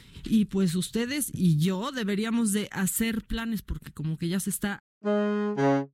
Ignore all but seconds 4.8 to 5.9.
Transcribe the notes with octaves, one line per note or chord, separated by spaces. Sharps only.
G#3
C#3